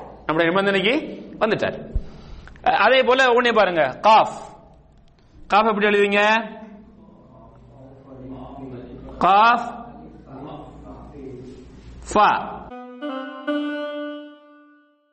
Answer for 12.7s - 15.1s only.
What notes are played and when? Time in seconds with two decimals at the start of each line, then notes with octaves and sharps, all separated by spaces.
12.71 B3
13.02 D4
13.10 C4
13.47 D4